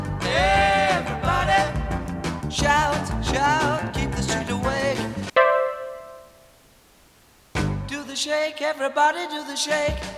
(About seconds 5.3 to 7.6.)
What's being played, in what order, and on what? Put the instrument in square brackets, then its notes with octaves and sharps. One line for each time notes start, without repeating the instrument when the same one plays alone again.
[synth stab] C5 D5 E5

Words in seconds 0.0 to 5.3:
Everybody shout, shout, keep the street awake.